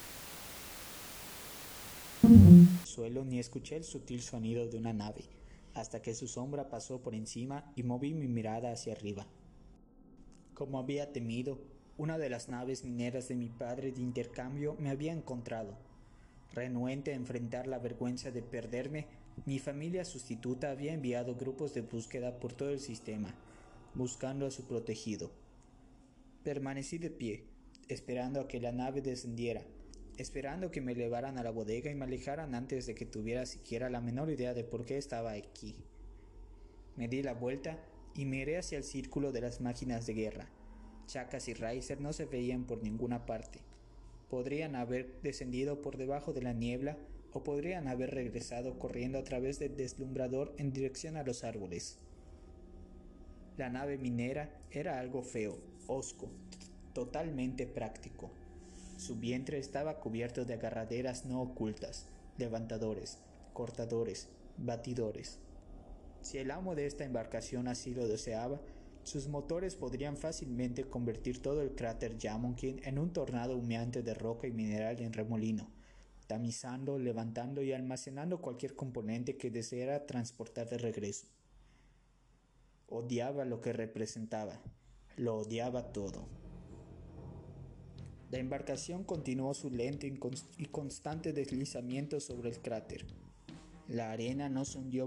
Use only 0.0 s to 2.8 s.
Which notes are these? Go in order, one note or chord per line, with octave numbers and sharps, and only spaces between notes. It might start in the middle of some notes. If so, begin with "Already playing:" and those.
A#3
G2
F3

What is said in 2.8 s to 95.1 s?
suelo ni escuché el sutil sonido de una nave, hasta que su sombra pasó por encima y moví mi mirada hacia arriba. Como había temido, una de las naves mineras de mi padre de intercambio me había encontrado. Renuente a enfrentar la vergüenza de perderme, mi familia sustituta había enviado grupos de búsqueda por todo el sistema, buscando a su protegido. Permanecí de pie, esperando a que la nave descendiera, esperando que me llevaran a la bodega y me alejaran antes de que tuviera siquiera la menor idea de por qué estaba aquí. Me di la vuelta y miré hacia el círculo de las máquinas de guerra. Chacas y Riser no se veían por ninguna parte. podrían haber descendido por debajo de la niebla o podrían haber regresado corriendo a través del deslumbrador en dirección a los árboles. La nave minera era algo feo, hosco, totalmente práctico. Su vientre estaba cubierto de agarraderas no ocultas, levantadores, cortadores, batidores. Si el amo de esta embarcación así lo deseaba, sus motores podrían fácilmente convertir todo el cráter Yamonkin en un tornado humeante de roca y mineral en remolino, tamizando, levantando y almacenando cualquier componente que deseara transportar de regreso. Odiaba lo que representaba, lo odiaba todo. La embarcación continuó su lento y constante deslizamiento sobre el cráter. La arena no se hundió